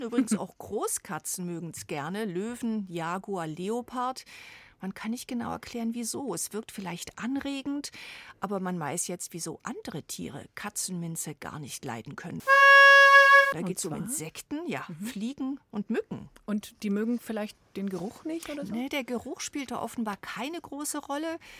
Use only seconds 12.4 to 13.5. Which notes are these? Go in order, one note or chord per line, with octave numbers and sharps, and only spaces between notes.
C#5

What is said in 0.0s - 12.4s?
Übrigens auch Großkatzen mögen es gerne. Löwen, Jaguar, Leopard. Man kann nicht genau erklären, wieso. Es wirkt vielleicht anregend, aber man weiß jetzt, wieso andere Tiere Katzenminze gar nicht leiden können.